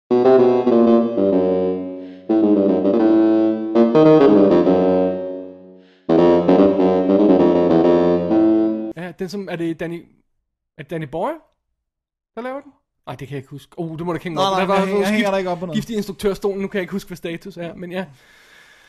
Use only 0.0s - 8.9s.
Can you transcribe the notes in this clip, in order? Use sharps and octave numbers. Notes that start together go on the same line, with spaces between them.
B2
C3
B2
B2
A#2
A#2
G2
F#2
A2
G#2
G2
F#2
G2
A#2
A2
A#2
D#3
D#3
C#3
G#2
G2
F2
F#2
E2
F2
F#2
G2
F#2
G2
G#2
F#2
F2
F2
E2
F2
A2